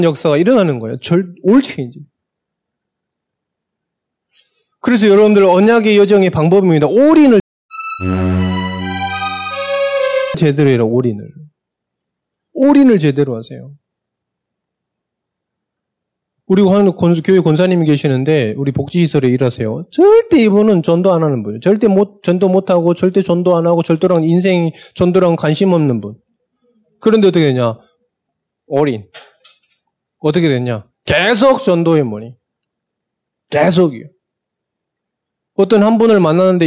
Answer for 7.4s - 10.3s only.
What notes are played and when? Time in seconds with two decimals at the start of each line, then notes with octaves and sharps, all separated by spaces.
7.69 E6
7.98 F#2
8.35 B5
8.79 G5
9.08 D#6
9.49 C#5
9.94 C5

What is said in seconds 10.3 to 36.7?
제대로 해라, 올인을. 올인을 제대로 하세요. 우리 교회 권사님이 계시는데 우리 복지시설에 일하세요. 절대 이분은 전도 안 하는 분이에요. 절대 못 전도 못 하고 절대 전도 안 하고 절도랑 인생 전도랑 관심 없는 분. 그런데 어떻게 되냐? 올인. 어떻게 됐냐? 계속 전도의 머니. 계속이요. 어떤 한 분을 만나는데